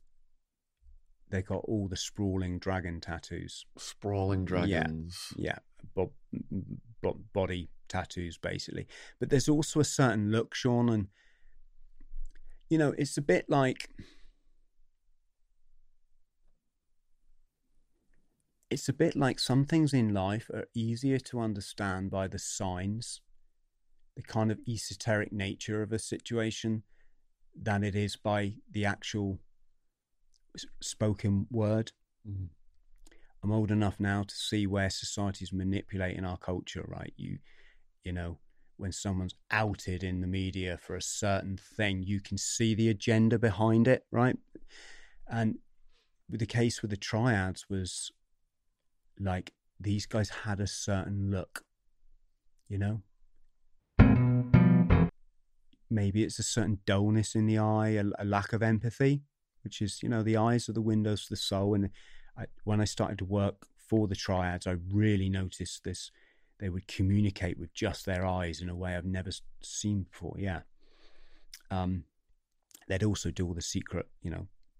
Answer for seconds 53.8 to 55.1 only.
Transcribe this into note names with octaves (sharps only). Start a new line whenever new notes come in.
G1 A#2 G#3 C4
B2
B2 F3 G3
E1 F2 E3